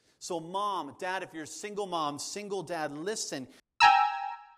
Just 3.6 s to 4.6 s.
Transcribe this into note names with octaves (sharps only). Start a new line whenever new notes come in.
G5 G#5 A#5 E6